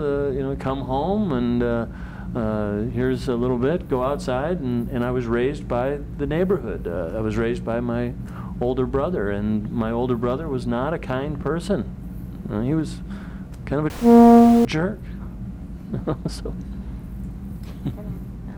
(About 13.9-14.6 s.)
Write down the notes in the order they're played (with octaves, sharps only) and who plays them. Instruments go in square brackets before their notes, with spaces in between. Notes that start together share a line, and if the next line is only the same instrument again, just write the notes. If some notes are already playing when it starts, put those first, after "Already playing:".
[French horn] A#3